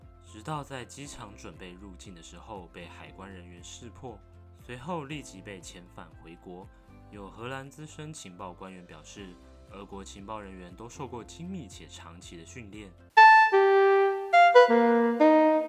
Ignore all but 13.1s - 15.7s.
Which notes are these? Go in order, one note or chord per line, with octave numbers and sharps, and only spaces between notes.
A5
G4
F5
B4
A#3
D#4